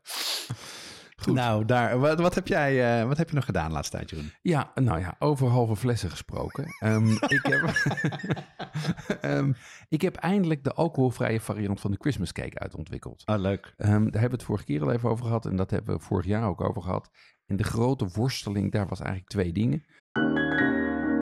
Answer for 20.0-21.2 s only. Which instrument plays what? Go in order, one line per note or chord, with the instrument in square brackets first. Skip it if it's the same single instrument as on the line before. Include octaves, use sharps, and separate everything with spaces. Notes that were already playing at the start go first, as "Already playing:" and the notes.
[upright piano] D#2 D#3 A#3 C#4 F#6
G#6
G#6
D#2 D#3 A#3 C#4 A#6
D#3 A#3 C#4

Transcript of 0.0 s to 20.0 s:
Goed. Nou, daar, wat, wat, heb jij, uh, wat heb je nog gedaan de laatste tijd, Jeroen? Ja, nou ja, over halve flessen gesproken. Um, ik, heb, um, ik heb eindelijk de alcoholvrije variant van de Christmas cake uitontwikkeld. Ah, leuk. Um, daar hebben we het vorige keer al even over gehad en dat hebben we vorig jaar ook over gehad. En de grote worsteling daar was eigenlijk twee dingen.